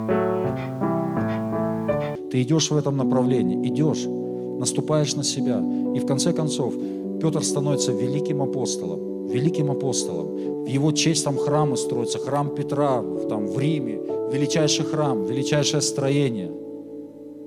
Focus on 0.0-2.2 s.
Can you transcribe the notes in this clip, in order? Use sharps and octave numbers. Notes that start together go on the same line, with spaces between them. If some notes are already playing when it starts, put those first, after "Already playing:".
Already playing: A2
F#3 A3
C3
E3 G3
A2
E3 A3
D3 D5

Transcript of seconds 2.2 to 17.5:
Ты идешь в этом направлении, идешь, наступаешь на себя. И в конце концов Петр становится великим апостолом, великим апостолом. В его честь там храмы строятся, храм Петра там, в Риме, величайший храм, величайшее строение.